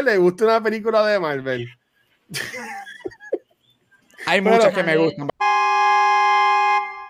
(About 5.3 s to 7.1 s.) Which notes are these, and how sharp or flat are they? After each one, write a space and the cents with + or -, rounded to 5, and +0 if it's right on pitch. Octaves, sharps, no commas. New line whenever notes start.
G4 +0 G#5 +0 C6 +0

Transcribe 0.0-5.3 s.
le guste una película de Marvel. Hay Pero- muchas que me gustan.